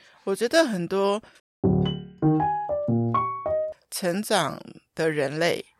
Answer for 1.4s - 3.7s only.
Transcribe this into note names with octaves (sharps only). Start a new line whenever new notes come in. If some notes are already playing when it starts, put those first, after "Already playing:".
D1
F#7
D#3
G#5
D5
A#2
C#6
D#5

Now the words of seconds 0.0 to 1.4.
我觉得很多